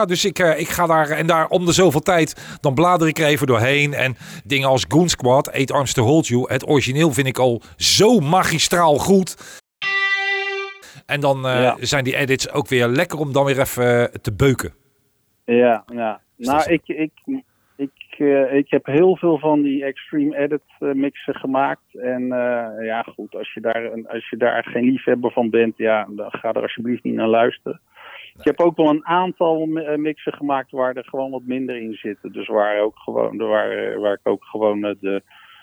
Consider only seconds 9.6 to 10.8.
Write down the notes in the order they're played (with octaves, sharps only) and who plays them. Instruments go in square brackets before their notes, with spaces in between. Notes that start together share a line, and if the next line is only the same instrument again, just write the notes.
[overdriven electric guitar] G4 [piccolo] B6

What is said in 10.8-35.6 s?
En dan Ja. zijn die edits ook weer lekker om dan weer even te beuken. Ja, ja. Is Nou, ik, ik, ik, eh, ik heb heel veel van die extreme edit eh, mixen gemaakt. En eh, ja, goed, als je, daar, een- als je daar geen liefhebber van bent, ja, dan ga er alsjeblieft niet naar luisteren. Ik heb ook wel een aantal mi- mixen gemaakt waar er gewoon wat minder in zitten. Dus waar, ook gewoon, waar, waar ik ook gewoon de,